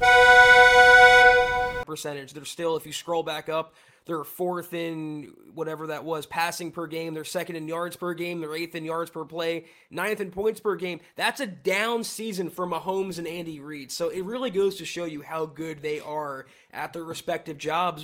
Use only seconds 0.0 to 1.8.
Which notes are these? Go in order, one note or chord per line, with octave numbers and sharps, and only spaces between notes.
B4 F#5